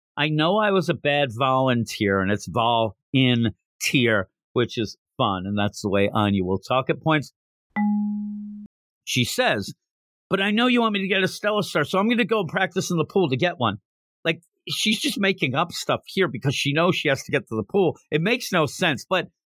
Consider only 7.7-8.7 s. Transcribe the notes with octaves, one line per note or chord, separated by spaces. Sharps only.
G#3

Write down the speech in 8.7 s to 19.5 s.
She says, but I know you want me to get a Stella Star, so I'm going to go practice in the pool to get one. Like, she's just making up stuff here because she knows she has to get to the pool. It makes no sense, but